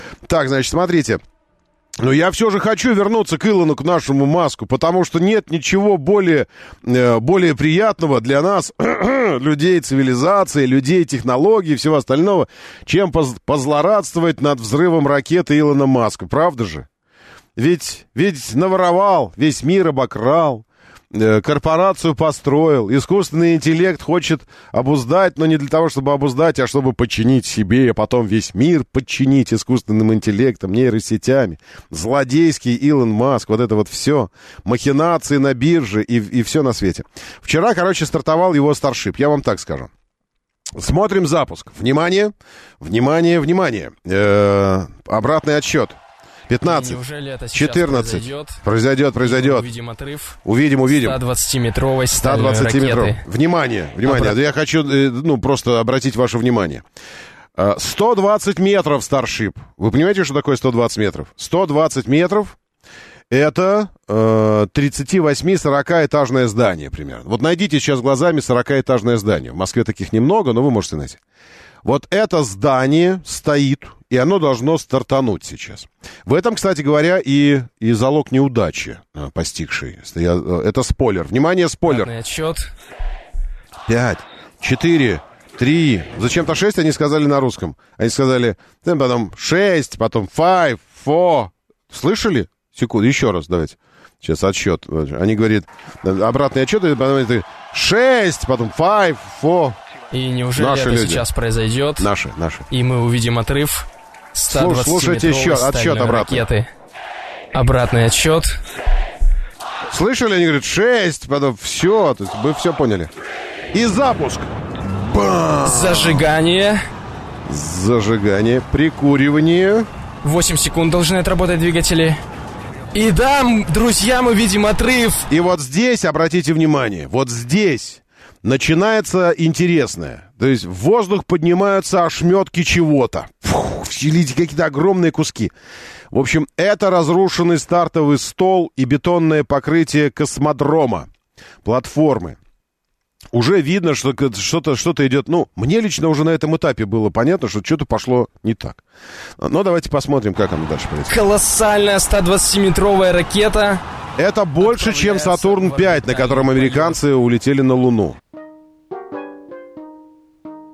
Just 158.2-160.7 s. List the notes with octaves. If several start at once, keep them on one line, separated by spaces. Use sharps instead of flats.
D#4 D#5
F#4 G4 A#4 F5
D4 G4 B4 C#5 G#5
F4 C5
D#4
D#4